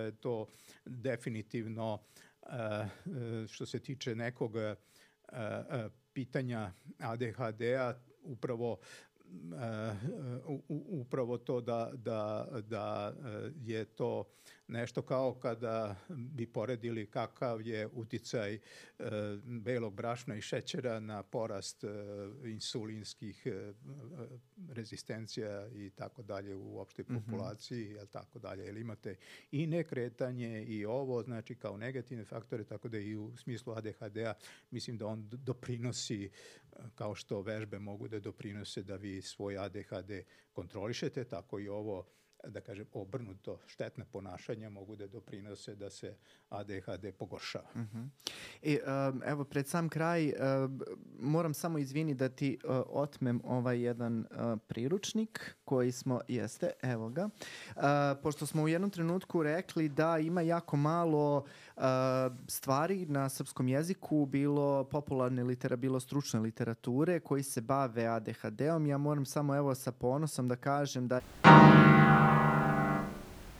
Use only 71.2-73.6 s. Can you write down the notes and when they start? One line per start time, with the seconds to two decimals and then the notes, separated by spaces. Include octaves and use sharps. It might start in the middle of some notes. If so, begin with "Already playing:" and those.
71.44 D2 G2 D#3 A#5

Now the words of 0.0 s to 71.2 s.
je to definitivno uh, što se tiče nekog pitanja ADHD-a upravo upravo to da, da, da je to nešto kao kada bi poredili kakav je uticaj uh, belog brašna i šećera na porast uh, insulinskih uh, rezistencija i tako dalje u opštoj mhm. populaciji, mm -hmm. tako dalje. Jel imate i nekretanje i ovo, znači kao negativne faktore, tako da i u smislu ADHD-a mislim da on doprinosi, kao što vežbe mogu da doprinose da vi svoj ADHD kontrolišete, tako i ovo da kažem, obrnuto štetne ponašanja mogu da doprinose da se ADHD pogoršava. Uh -huh. I, um, evo, pred sam kraj, um, moram samo izvini da ti uh, otmem ovaj jedan uh, priručnik koji smo, jeste, evo ga, uh, pošto smo u jednom trenutku rekli da ima jako malo uh, stvari na srpskom jeziku, bilo popularne litera, bilo stručne literature koji se bave ADHD-om. Ja moram samo evo sa ponosom da kažem da